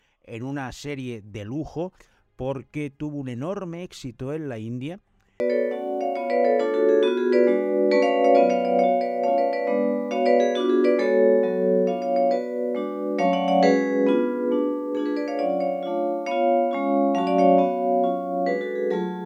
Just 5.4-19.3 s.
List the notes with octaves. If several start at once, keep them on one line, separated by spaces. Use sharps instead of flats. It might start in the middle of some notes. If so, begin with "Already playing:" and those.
Already playing: B3 F#4 B4 D5
A4 C#5
A3 C#4 F#4 D5 F#5
C#5 F5
B3 F4 C#5 F5
B4 D5
A4 C#5
A3 D4 F4 A4 C#5
F#4 A4
G#4
B3 F4 F#4
G#4
B4 D5
G#3 D4 F#4
A3 C#4 F#4 B4 D5
C#5 F5
C#5 F5
F#3 B3 F4 B4 D5
C#5 F5
D5 F#5
B3 F#4 C#5 F5
B4 D5
A3 C#4 F4 C#5 F5
B4 D5
B4 D5
G#3 B3 D4
B3 F#4 C#5 F5
B4 D5
G#4
B3 D4 F4 F#4
G#4
B4 D5
G#3 B3 F#4 A4 C#5
F#3 B3 F#4
B3 D4 F4 C#5 F5
C#5 F5
C#5 F5
B3 F#4 B4 D5
G#3 D4 F#4
F#3 A3 C#4 C#5 F5
D5 F#5
D5 F#5
G#3 C#4 F#4 G#4 B4
B3 D4 F4
A3 D4 F#4
A3 D4 F4 G#4
G#4 B4
B4 D5
C#5 F5
F#3 C#4 F4 D5 F#5
C#5 F5
A3 D4 F4
B3 F4 C#5 F5
G#3 C#4 F4
F#3 A3 C#4 F#4 F5
D5
C#5 F5
B3 F#4
F#3 C#4 F4
G#3 D4 F#4 G#4 B4
F#4 A4
G#4
F#3 A3 F4 G#4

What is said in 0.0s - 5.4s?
en una serie de lujo porque tuvo un enorme éxito en la India,